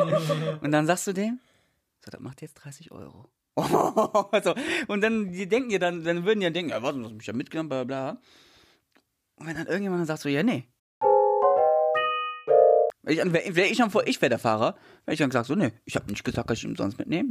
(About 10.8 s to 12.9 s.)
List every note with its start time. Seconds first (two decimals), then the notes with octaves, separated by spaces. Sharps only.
11.01 G#4 B4 C5 G#5 A5
11.42 C#5 F#5 C6
11.56 B4 D#5 G5
11.95 D#6 A#6 D#7 F#7
12.47 A4 A#4 C5 D5 D#5 F5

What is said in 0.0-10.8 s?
und dann sagst du dem, so, das macht jetzt 30 Euro. also, und dann, die denken ja dann, dann würden die ja denken, ja, warte, du hast mich ja mitgenommen, bla, bla. Und wenn dann irgendjemand dann sagt so, ja, nee.